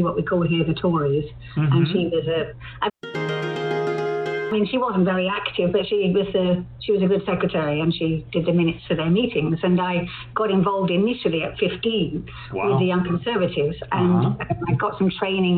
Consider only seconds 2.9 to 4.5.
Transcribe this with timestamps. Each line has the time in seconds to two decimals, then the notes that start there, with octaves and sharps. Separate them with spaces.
3.03 A#4
3.14 D#3 A#3 D#4 G#4 C5
3.29 A#4 D#5
3.42 F4 A#4
3.56 G#4 C5
3.71 G#4
3.87 F4
3.98 G#4
4.26 G#4 C5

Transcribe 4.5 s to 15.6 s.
mean, she wasn't very active, but she was a she was a good secretary, and she did the minutes for their meetings. And I got involved initially at 15 Wow. with the Young Conservatives, and Uh-huh. I got some training